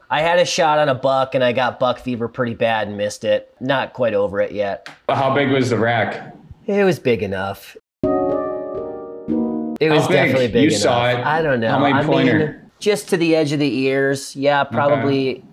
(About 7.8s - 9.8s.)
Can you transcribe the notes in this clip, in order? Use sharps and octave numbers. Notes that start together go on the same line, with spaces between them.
C#4 D4 F#4 D#5
G#4 D5
G4 A#4
A#3 D#4 F#4 B4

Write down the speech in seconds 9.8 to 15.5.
It was big? definitely big you enough. saw it. I don't know. How many I pointer? Mean, just to the edge of the ears. Yeah, probably okay.